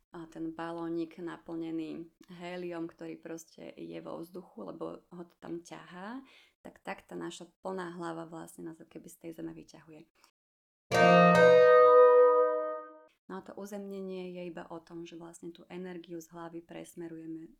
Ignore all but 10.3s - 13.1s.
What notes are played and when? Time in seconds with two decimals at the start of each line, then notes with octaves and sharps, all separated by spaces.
10.92 F3 A#3 D#4
11.35 D#4 B4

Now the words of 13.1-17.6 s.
No a to uzemnenie je iba o tom, že vlastne tú energiu z hlavy presmerujeme